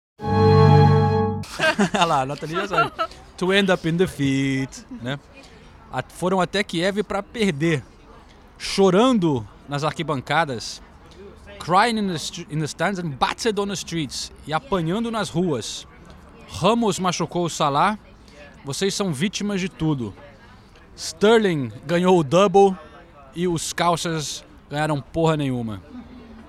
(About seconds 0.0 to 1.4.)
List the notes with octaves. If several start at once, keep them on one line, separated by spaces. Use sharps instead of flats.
A#1 G2 D3 A3 G#5